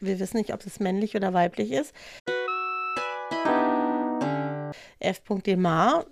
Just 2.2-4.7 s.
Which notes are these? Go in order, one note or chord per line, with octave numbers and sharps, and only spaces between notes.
F#4 B4
E6
B4 D5 G#5
E4 D#5 B5
B3 D4 D#4 G4
D3 C#4 G4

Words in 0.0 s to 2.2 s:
Wir wissen nicht, ob es männlich oder weiblich ist.